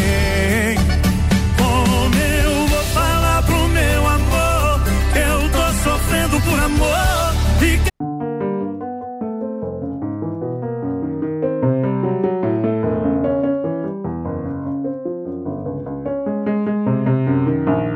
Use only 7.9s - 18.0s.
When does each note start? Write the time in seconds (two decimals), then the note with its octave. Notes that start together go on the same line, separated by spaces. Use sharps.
8.00 D3
8.20 A#3
8.40 G3
8.60 G2
8.81 B3
9.01 B3
9.21 A3
9.41 C4
9.62 F1
9.82 C#3
10.02 G#2
10.22 E3
10.41 B2
10.62 A#3
10.82 F#2
11.02 D#3
11.22 D#3
11.42 C4
11.63 C3
11.83 G3
12.03 F#3
12.24 F#3
12.43 A2
12.64 A3
12.83 E1
13.04 C#3
13.24 C#4
13.43 C#4
13.64 E3
13.84 G3
14.04 E2
14.25 F#1
14.44 C#3
14.65 C#3
14.84 C4
15.05 F3
15.25 F#2
15.45 G1
15.65 C#2
15.86 C#2
16.06 C#4
16.26 G#3
16.46 G#3
16.67 G#3
16.86 C3
17.06 C3
17.27 F#2
17.46 D#3
17.67 A#1